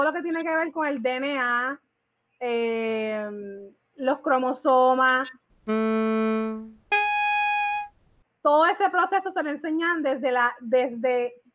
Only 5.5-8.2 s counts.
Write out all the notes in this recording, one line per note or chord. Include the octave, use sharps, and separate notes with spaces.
A3
G#5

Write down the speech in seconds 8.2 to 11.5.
todo ese proceso se lo enseñan desde, la, desde